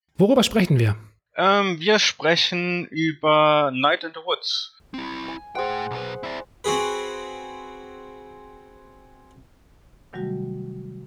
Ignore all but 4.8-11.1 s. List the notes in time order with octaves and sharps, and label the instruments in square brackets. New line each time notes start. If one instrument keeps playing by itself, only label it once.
[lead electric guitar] C4 E4
[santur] G#5
[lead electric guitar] A2 G5 [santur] G#4 C5 F#5
[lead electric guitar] B1 B4
E4 D5
[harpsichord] C4 F#4 G#4 B4
[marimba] C3 D#3 F#3 G3 A3 F#4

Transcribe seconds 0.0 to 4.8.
Worüber sprechen wir? Ähm, wir sprechen über Night in the Woods.